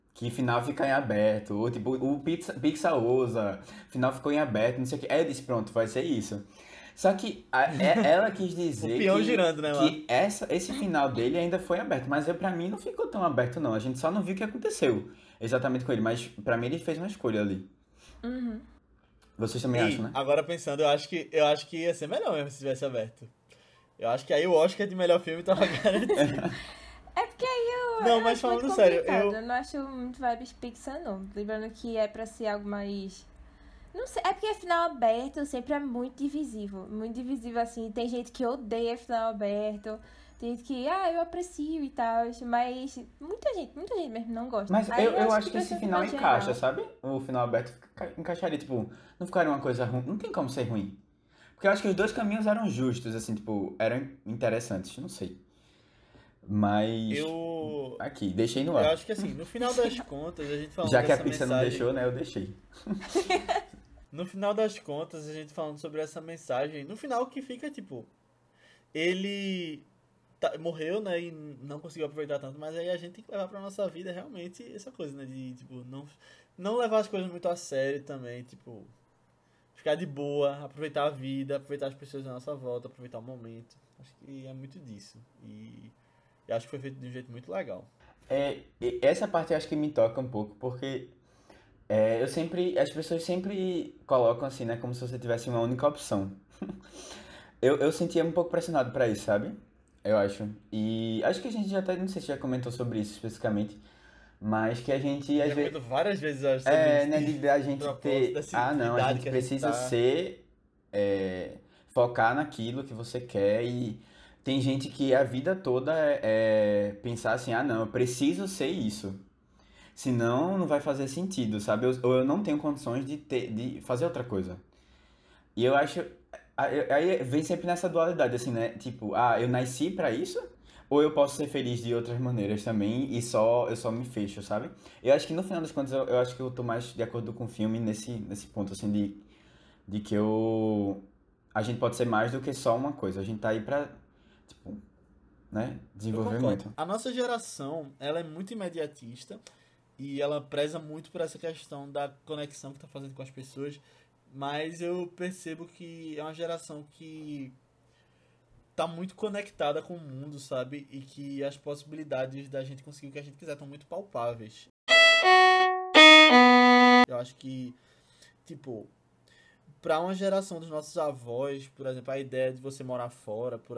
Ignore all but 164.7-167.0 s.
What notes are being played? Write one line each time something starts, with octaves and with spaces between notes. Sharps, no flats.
E5
F#4
D#4
B3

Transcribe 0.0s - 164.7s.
Que final fica em aberto. Ou tipo, o Pixar, usa, final ficou em aberto, não sei o que. Aí eu disse, pronto, vai ser isso. Só que a- é- ela quis dizer O que, girando, né, que essa, esse final dele ainda foi aberto. Mas pra mim não ficou tão aberto, não. A gente só não viu o que aconteceu exatamente com ele. Mas pra mim ele fez uma escolha ali. Uhum. Vocês também Ei, acham, né? Agora pensando, eu acho, que, eu acho que ia ser melhor mesmo se tivesse aberto. Eu acho que aí o Oscar de melhor filme tava garantido. É porque aí eu. Não, eu mas acho falando muito sério, complicado. eu- não acho muito vibes Pixar, não. Lembrando que é pra ser algo mais. Não sei, é porque final aberto sempre é muito divisível. Muito divisível, assim. Tem gente que odeia final aberto. Tem gente que, ah, eu aprecio e tal. Mas muita gente, muita gente mesmo não gosta. Mas Aí eu, eu acho que pra esse final encaixa, geral. sabe? O final aberto encaixaria, tipo, não ficaria uma coisa ruim. Não tem como ser ruim. Porque eu acho que os dois caminhos eram justos, assim, tipo, eram interessantes, não sei. Mas. Eu. Aqui, deixei no Eu ar. acho que assim, no final das contas, a gente falando Já que a Pixar não mensagem- deixou, né? Eu deixei. No final das contas, a gente falando sobre essa mensagem, no final o que fica, tipo, ele tá- morreu, né, e não conseguiu aproveitar tanto, mas aí a gente tem que levar pra nossa vida realmente essa coisa, né, de, tipo, não, não levar as coisas muito a sério também, tipo, ficar de boa, aproveitar a vida, aproveitar as pessoas à nossa volta, aproveitar o momento. Acho que é muito disso. E eu acho que foi feito de um jeito muito legal. É, e essa parte eu acho que me toca um pouco, porque é, eu sempre, as pessoas sempre colocam assim, né, como se você tivesse uma única opção. Eu, eu sentia um pouco pressionado pra isso, sabe? Eu acho. E acho que a gente já até, não sei se já comentou sobre isso especificamente, mas que a gente às vezes. várias vezes, eu acho, É, né, de- a gente ter. Ah, não, a gente que a gente precisa tá. ser. é, focar naquilo que você quer e tem gente que a vida toda é, é pensar assim: ah, não, eu preciso ser isso. Senão não vai fazer sentido, sabe? Eu- Ou eu não tenho condições de ter, de fazer outra coisa. E eu acho. Aí vem sempre nessa dualidade, assim, né? Tipo, ah, eu nasci pra isso? Ou eu posso ser feliz de outras maneiras também e só eu só me fecho, sabe? Eu acho que no final das contas eu, eu acho que eu tô mais de acordo com o filme nesse, nesse ponto, assim, de, de que eu. A gente pode ser mais do que só uma coisa. A gente tá aí pra, tipo, né? Desenvolver muito. A nossa geração, ela é muito imediatista e ela preza muito por essa questão da conexão que tá fazendo com as pessoas, Mas eu percebo que é uma geração que tá muito conectada com o mundo, sabe? E que as possibilidades da gente conseguir o que a gente quiser estão muito palpáveis.